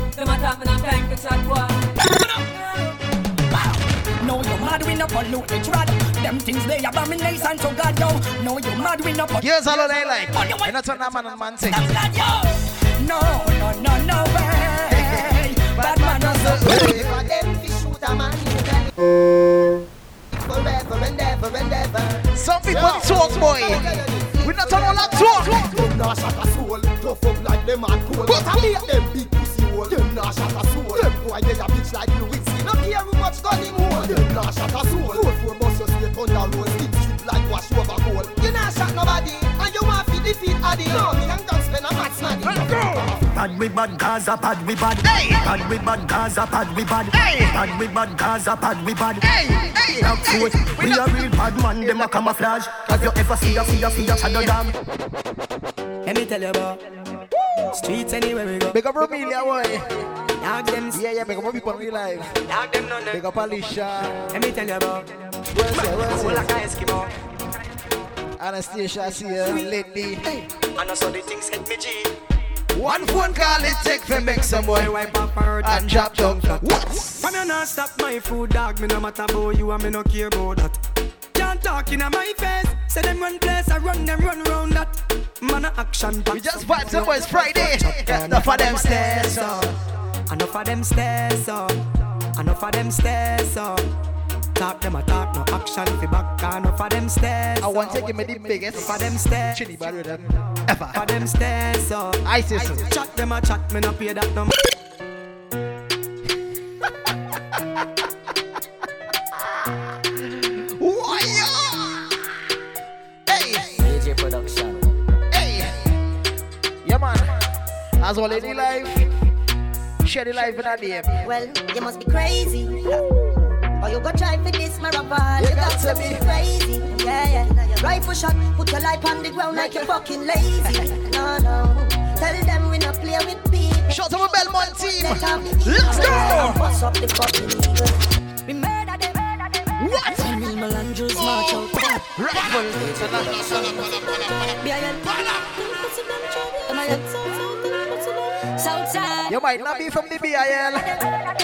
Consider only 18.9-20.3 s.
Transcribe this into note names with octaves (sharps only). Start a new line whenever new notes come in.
F3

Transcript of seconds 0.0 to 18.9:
Them attack me now time for chat boy. No, you mad we no pollute the trad. Them things they abomination to God, yo. No, you mad we no pollute. Here's all they like. And that's what that man and man thing. No, no, no, no way. Bad man doesn't If a them fi shoot a man, you can live